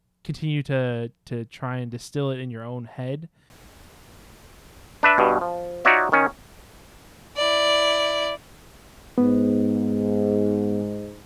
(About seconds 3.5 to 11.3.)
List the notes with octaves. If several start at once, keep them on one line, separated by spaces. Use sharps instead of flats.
D4 B4 E5
G2 B2
F3
D#4 F4 F#4 C#5 D5 E5
D#3 C#4
E4 D5
G#2 B3